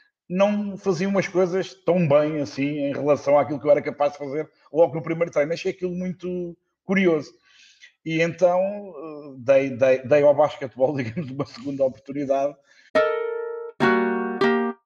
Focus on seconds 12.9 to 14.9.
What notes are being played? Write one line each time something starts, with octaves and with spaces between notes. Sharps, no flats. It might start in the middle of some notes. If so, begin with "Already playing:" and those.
A4 A#4 D#5
G3 A#3 F#4
A#3 G4